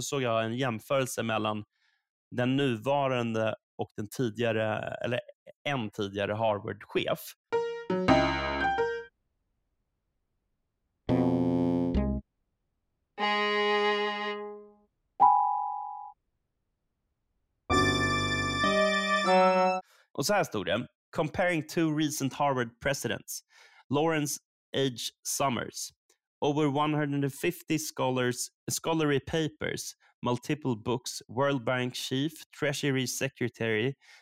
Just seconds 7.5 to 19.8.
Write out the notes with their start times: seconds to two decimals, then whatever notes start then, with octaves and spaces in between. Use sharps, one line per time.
7.52 A#4
7.90 F#3
8.08 C#2 E4 D#5 G5
8.61 G5 G6
8.78 A#4
11.09 F2 B2
11.94 C2 G#3
13.19 G#3 G#4
15.20 G5 G#5 B5
17.70 G1 F#2 F#4 D6 A6
18.63 G3 D#5
19.26 F#3 E6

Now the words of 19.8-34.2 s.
Och så här stod det. Comparing two recent Harvard presidents. Lawrence H. Summers. Over 150 scholars, scholarly papers, multiple books, World Bank chief, Treasury secretary,